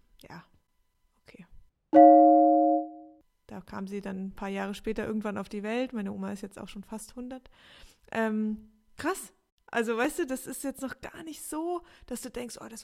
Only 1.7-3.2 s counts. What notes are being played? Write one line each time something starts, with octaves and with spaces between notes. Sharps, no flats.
D#4 C#5 F5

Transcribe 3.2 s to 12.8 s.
Da kam sie dann ein paar Jahre später irgendwann auf die Welt. Meine Oma ist jetzt auch schon fast 100. Ähm, krass, also, weißt du, das ist jetzt noch gar nicht so, dass du denkst, oh, das